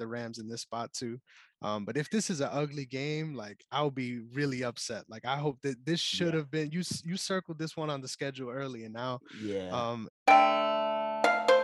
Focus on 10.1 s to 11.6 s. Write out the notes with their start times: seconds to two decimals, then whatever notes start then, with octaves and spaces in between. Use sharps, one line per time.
10.27 D3 A3 G5
11.24 F5
11.48 C5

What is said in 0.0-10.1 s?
the Rams in this spot too. Um, but if this is an ugly game, like I'll be really upset. Like I hope that this should yeah. have been you. You circled this one on the schedule early, and now yeah, um,